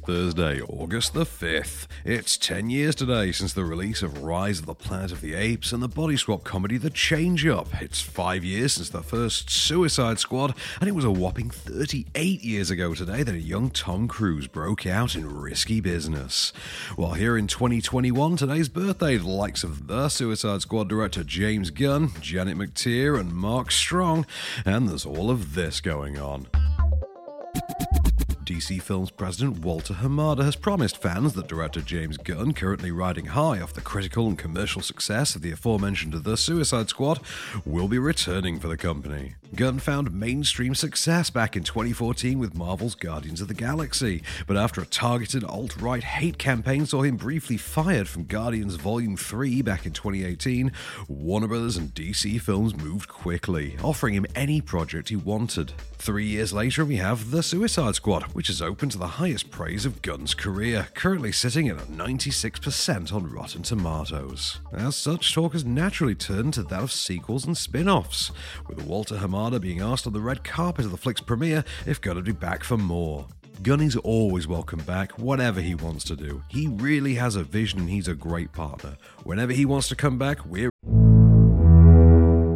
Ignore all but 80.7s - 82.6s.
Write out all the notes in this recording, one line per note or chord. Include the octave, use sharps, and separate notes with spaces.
A1
E2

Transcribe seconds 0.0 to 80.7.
Thursday, August the 5th. It's 10 years today since the release of Rise of the Planet of the Apes and the body swap comedy The Change Up. It's 5 years since the first Suicide Squad, and it was a whopping 38 years ago today that a young Tom Cruise broke out in risky business. While here in 2021, today's birthday, the likes of the Suicide Squad director James Gunn, Janet McTeer, and Mark Strong, and there's all of this going on. DC Films president Walter Hamada has promised fans that director James Gunn, currently riding high off the critical and commercial success of the aforementioned The Suicide Squad, will be returning for the company. Gunn found mainstream success back in 2014 with Marvel's Guardians of the Galaxy, but after a targeted alt right hate campaign saw him briefly fired from Guardians Volume 3 back in 2018, Warner Brothers and DC Films moved quickly, offering him any project he wanted. Three years later, we have The Suicide Squad, which is open to the highest praise of Gunn's career, currently sitting at a 96% on Rotten Tomatoes. As such, talk has naturally turned to that of sequels and spin offs, with Walter Hamada being asked on the red carpet of the flick's premiere if Gunn would be back for more. Gunny's always welcome back, whatever he wants to do. He really has a vision and he's a great partner. Whenever he wants to come back, we're